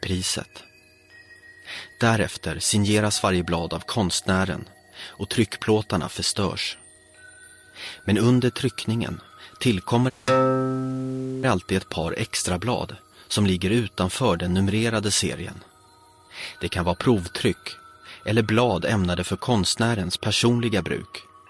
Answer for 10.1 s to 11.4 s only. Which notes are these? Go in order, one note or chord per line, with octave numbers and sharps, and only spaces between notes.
C3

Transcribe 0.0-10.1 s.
priset. Därefter signeras varje blad av konstnären och tryckplåtarna förstörs. Men under tryckningen tillkommer